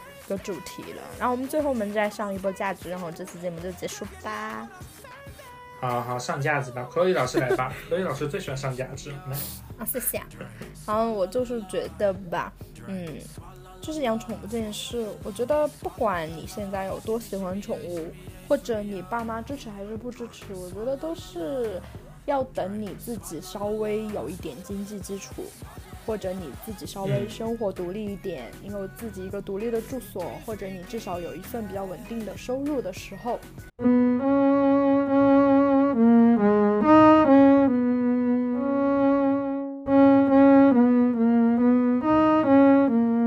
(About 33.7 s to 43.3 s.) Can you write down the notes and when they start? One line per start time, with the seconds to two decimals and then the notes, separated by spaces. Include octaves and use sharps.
33.81 B3
34.24 C#4
35.11 C#4
35.97 A#3
36.40 G#3
36.85 D#4
37.28 C#4
37.72 B3
38.57 C#4
39.88 C#4
40.31 C#4
40.75 B3
41.18 A#3
41.61 B3
42.05 D#4
42.47 C#4
42.92 A#3